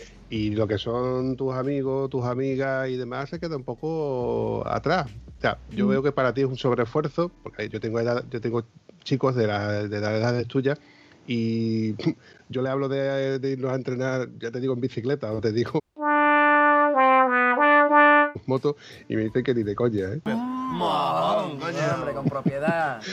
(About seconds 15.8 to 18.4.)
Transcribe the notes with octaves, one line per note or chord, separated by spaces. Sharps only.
D4
C4
B3
D4
D4